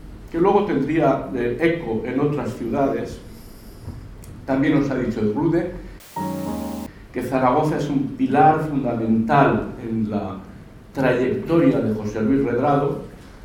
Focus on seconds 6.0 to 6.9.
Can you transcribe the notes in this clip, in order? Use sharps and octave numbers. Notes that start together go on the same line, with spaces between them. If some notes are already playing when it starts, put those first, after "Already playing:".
F#2 D#3 G#3 C#4 A#5
D#2 D#3 G#3 C#4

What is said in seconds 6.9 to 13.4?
que Zaragoza es un pilar fundamental en la trayectoria de José Luis Redrado.